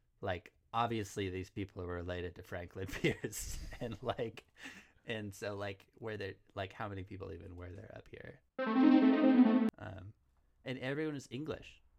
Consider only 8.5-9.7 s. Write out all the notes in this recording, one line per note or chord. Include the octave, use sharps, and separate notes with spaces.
C4
A3
C4
D#4
C4
A3
D#4
C4
B3
A3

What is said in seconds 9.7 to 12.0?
Um, and everyone was English.